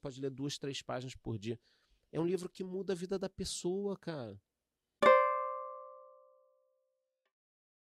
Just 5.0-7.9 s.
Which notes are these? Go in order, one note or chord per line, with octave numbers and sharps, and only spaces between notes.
C5 D5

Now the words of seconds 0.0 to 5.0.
Pode ler duas, três páginas por dia. É um livro que muda a vida da pessoa, cara.